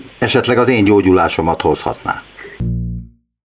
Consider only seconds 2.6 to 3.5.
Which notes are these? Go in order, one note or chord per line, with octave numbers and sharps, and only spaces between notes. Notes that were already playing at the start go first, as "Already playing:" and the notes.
Already playing: A#1 A#2